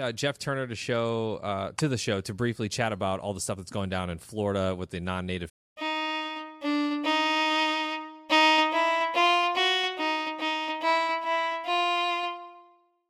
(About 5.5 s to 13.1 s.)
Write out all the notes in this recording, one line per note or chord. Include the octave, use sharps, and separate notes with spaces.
D#4
D4
D#4
D#4
E4
F4
F#4
D#4
D#4
E4
E4
F4